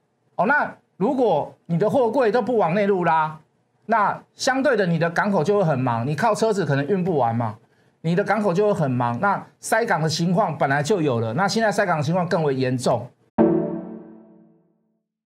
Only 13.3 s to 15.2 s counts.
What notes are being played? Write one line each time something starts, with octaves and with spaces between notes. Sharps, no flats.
E3 F#3 A3 D4